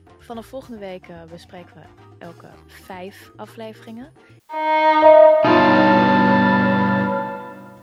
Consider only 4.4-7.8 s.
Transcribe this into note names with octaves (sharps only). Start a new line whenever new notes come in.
D#4
D#5 E5
G2 B2 D#4 F4 C#5 A5 B5 F6